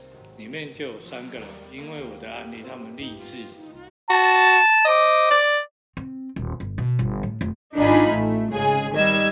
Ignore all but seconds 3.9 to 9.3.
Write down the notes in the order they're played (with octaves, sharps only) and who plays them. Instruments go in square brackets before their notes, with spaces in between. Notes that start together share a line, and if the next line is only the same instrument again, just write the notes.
[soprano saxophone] F#4 [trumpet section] A5
[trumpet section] C5 D6 [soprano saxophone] D#5
[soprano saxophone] D5
[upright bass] C4
D#1
G1
B2
G1
A2
F1
[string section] G#1 D4 D#4 F4 G#5 B5
A1 A3
G#1 C#3 G#3 G#4 G#5
D#3 G3 D#5 E6 G#6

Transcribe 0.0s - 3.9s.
里面就有三个人，因为我的案例，他们立志，